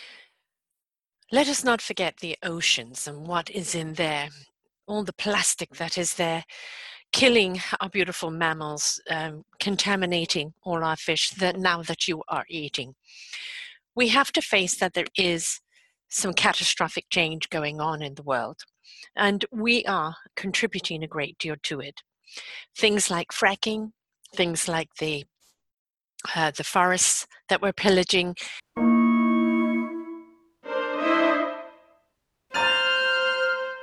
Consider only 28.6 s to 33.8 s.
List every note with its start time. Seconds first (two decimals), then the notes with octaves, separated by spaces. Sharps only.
28.77 A#3 D#4 E4 C#6
30.64 D4 A#4 C5
30.99 D4 E4 C5 D#5 E5
32.54 C5 A#5 F6 A6 D#7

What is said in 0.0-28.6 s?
Let us not forget the oceans and what is in there all the plastic that is there, killing our beautiful mammals, um, contaminating all our fish that now that you are eating. We have to face that there is some catastrophic change going on in the world, and we are contributing a great deal to it. Things like fracking, things like the uh, the forests that we're pillaging,